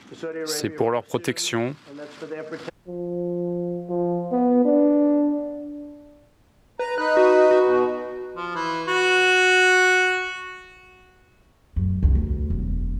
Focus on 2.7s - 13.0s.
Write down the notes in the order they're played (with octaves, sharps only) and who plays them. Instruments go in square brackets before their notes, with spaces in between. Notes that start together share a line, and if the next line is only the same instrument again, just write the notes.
[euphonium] F3
F3
B3
D4
[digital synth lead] B4 [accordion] A#5
[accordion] D#4 B4 [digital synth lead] F#6
[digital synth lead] F#4
F#4
[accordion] B2
[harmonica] F3
E3
F#4
[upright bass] F#2 A2
C2 F2
D2
E1 F#3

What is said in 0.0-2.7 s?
C'est pour leur protection.